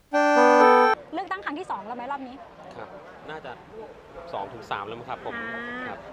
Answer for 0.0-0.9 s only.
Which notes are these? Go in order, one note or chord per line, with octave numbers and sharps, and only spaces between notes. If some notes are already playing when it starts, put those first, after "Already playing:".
D4 G5
B3
A4